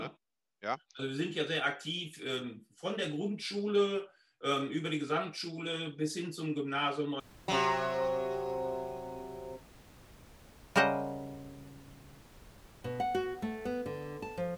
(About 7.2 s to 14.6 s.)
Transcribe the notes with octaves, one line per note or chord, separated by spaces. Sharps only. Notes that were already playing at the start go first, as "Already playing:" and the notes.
C3 F#3
C#3 G3 A#4 C5 D#5 F#5
B2
F#5
F#4
A3
B3
D3
A5
F3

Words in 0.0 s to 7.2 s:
Genau. Ne? Ja? Also wir sind ja sehr aktiv ähm, von der Grundschule über die Gesamtschule bis hin zum Gymnasium.